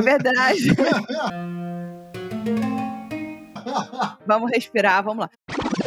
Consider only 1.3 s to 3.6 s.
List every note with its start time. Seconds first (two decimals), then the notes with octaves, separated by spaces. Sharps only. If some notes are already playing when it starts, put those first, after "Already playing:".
Already playing: F3
2.14 F#3
2.31 A3
2.46 A#3
2.57 C#4
2.62 C4
2.78 C#4
3.11 D#4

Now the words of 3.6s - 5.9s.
vamos respirar, vamos lá.